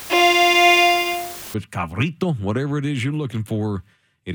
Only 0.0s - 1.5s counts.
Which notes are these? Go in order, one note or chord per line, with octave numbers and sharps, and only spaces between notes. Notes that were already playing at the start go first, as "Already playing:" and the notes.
F4 F5